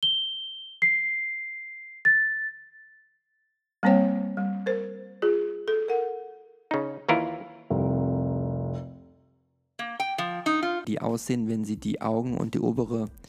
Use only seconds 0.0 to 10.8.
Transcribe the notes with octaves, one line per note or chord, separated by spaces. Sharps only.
G7
C7
A6
G3 A#3 C4 C5 C#5 G5
G3
A#4 C5
F4 G#4
A4
A#4 F#5
C#3 D#4
D#2 E3 E4 F4 A#4
F1 C2
A#3
G5
F3
D#4
F4